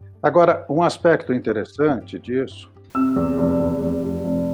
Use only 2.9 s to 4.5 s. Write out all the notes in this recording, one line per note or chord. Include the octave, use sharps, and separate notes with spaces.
C3 E6
E2
F1
E2
F1
F1
F1